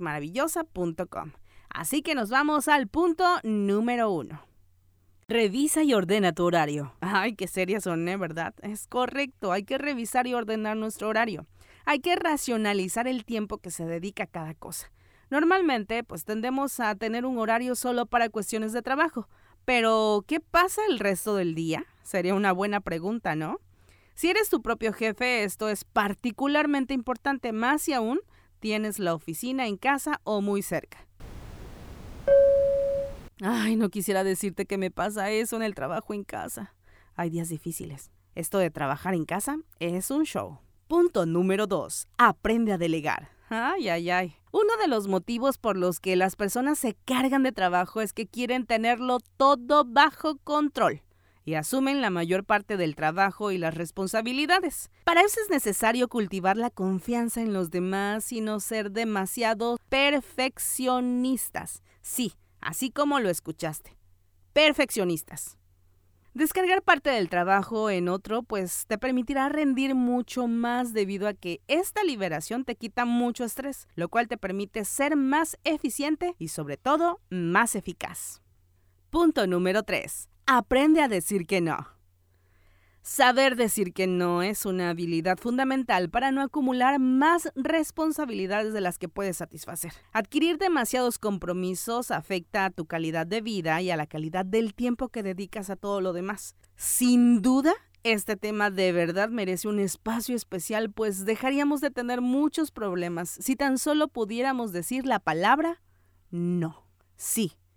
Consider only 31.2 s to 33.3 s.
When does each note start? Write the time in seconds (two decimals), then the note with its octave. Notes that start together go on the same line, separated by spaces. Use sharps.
32.28 C#5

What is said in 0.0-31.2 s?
maravillosa.com. Así que nos vamos al punto número uno. Revisa y ordena tu horario. Ay, qué seria soné, ¿verdad? Es correcto, hay que revisar y ordenar nuestro horario. Hay que racionalizar el tiempo que se dedica a cada cosa. Normalmente, pues tendemos a tener un horario solo para cuestiones de trabajo. Pero, ¿qué pasa el resto del día? Sería una buena pregunta, ¿no? Si eres tu propio jefe, esto es particularmente importante, más si aún tienes la oficina en casa o muy cerca.